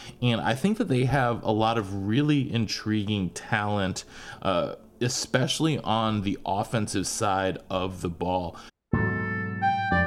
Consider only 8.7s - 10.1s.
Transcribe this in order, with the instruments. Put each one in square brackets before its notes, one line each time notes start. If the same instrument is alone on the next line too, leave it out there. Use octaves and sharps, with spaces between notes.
[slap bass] G#2 B2 F#3 [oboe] A4
[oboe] G5
[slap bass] F2 [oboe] D5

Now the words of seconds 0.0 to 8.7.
and I think that they have a lot of really intriguing talent. Uh, especially on the offensive side of the ball.